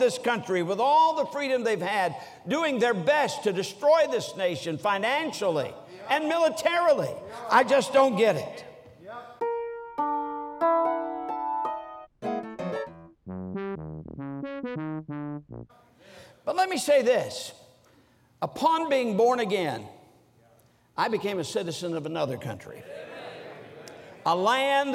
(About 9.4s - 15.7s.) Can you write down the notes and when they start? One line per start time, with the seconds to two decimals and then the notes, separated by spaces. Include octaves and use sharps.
9.41 A#4
9.98 D4
10.61 E4
10.85 F#5
11.29 A5
11.65 D#5
12.22 G#3 A#3 E4 G#4 F5 F#5
12.43 A3
12.59 F3 F#3 C4 C5 C#5 D#5
12.72 A4 C#5 D5 F#5 A#5
12.86 E2
13.26 F#2
13.54 G3
13.75 D#2
14.03 D#1
14.17 C#3
14.43 C#4
14.63 B3
14.76 D#3
15.08 D3
15.49 A#1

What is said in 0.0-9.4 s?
this country with all the freedom they've had doing their best to destroy this nation financially and militarily. I just don't get it.